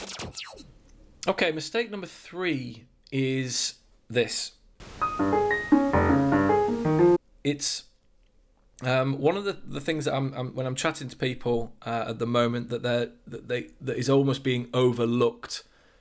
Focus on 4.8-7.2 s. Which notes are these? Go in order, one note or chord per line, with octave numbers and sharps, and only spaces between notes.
D#6
G2
G#4
A#6
C#4
F1
C#3
G2
G#4
A#3
D#3
F3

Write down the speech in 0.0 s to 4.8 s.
Okay, mistake number three is this.